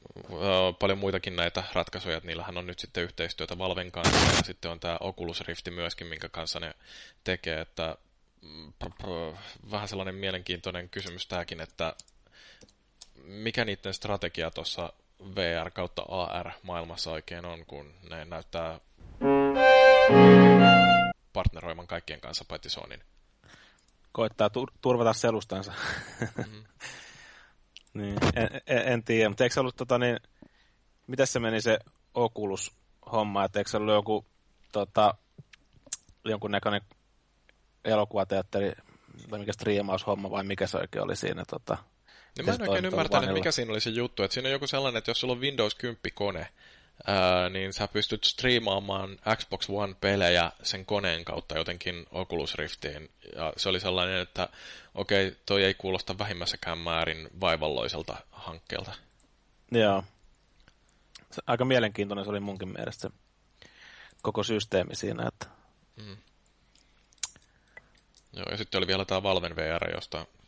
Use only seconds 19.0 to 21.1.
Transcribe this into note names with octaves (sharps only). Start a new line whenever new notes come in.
C#3
C5 D5 G5
B2 F#3 A#3 C#4 G#4
F5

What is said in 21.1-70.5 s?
partneroiman kaikkien kanssa paitsi Sonin. Koittaa tur- turvata selustansa. Mm-hmm. niin, en, en, en tiedä, mutta eikö se ollut, tota, niin, miten se meni se Oculus-homma, että eikö se ollut joku tota, jonkunnäköinen elokuvateatteri, vai mikä striimaushomma, vai mikä se oikein oli siinä tota, niin mä en oikein ymmärtänyt, mikä siinä oli se juttu, että siinä on joku sellainen, että jos sulla on Windows 10 kone, ää, niin sä pystyt striimaamaan Xbox One-pelejä sen koneen kautta jotenkin Oculus Riftiin. Ja se oli sellainen, että okei, okay, toi ei kuulosta vähimmässäkään määrin vaivalloiselta hankkeelta. Joo. Se, aika mielenkiintoinen se oli munkin mielestä se koko systeemi siinä, että... Mm. Joo, ja sitten oli vielä tämä Valven VR, josta